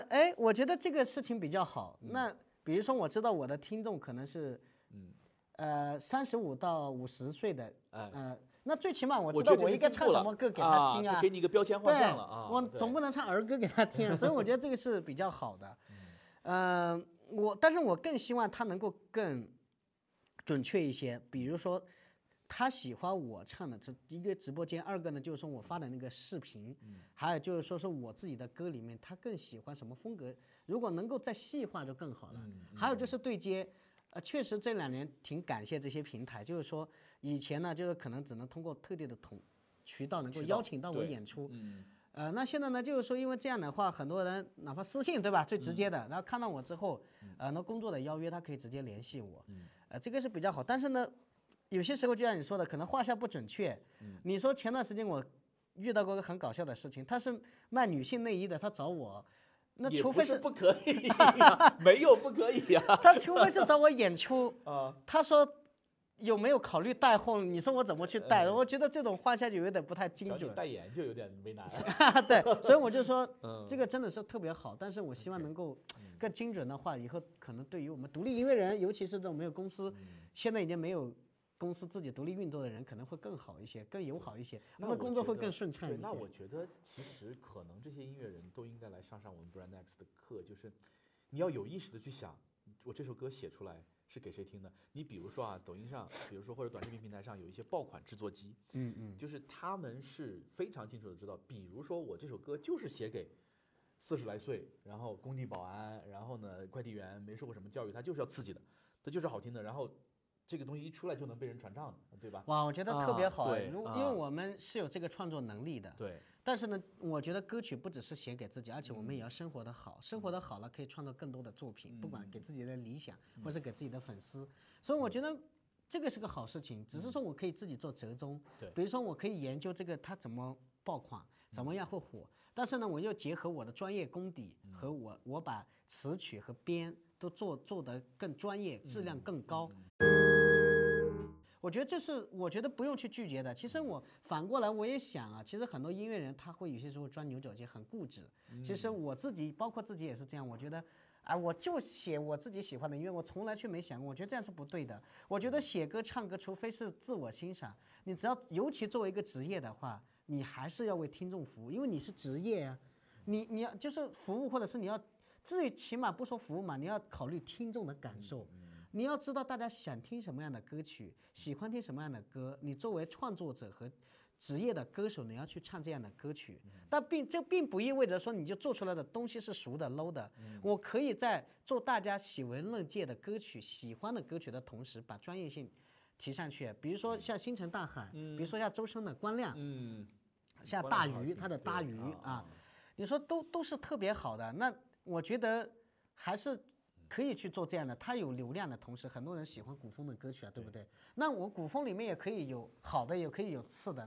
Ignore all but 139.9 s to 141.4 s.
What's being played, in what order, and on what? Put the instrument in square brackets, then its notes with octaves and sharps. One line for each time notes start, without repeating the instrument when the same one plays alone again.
[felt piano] D#2 G3 G#3 [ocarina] A#4 [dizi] G#6